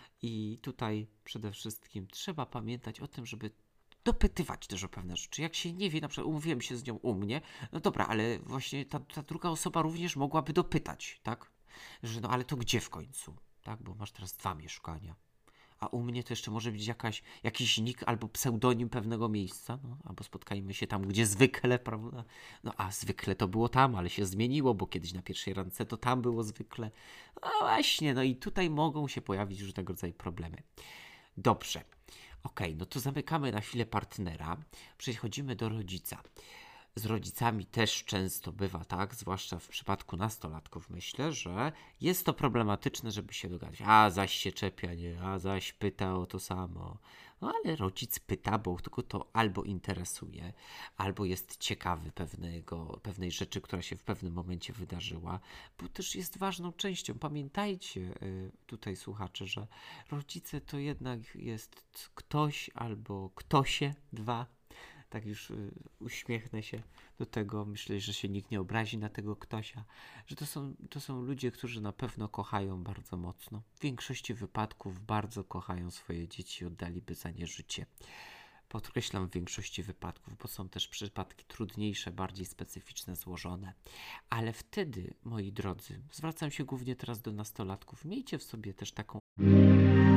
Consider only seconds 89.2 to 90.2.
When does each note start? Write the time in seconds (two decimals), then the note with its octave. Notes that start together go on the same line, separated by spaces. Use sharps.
89.36 G2 D#3 G3 C4
89.87 A#5